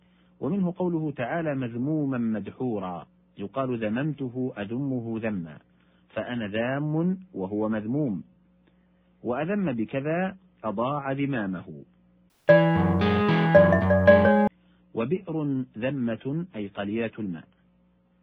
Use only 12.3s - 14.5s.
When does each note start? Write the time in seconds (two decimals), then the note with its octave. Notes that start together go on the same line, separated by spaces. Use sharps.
12.49 E3 D5
12.75 F#2
13.01 G#3
13.28 E3
13.55 F#2 D5
13.72 E5
13.82 F#2
13.90 D5
14.07 G#3 D5
14.25 C#5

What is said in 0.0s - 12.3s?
ومنه قوله تعالى مذموما مدحورا يقال ذممته أذمه ذما فأنا ذام وهو مذموم. وأذم بكذا أضاع ذمامه.